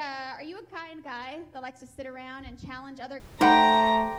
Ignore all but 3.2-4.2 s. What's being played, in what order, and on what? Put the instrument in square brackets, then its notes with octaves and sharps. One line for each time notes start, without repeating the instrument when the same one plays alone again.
[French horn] A3 [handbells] D#4 F#5 B5 [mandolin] G4 C5 G5 [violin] A#5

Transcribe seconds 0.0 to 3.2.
uh, are you a kind guy that likes to sit around and challenge other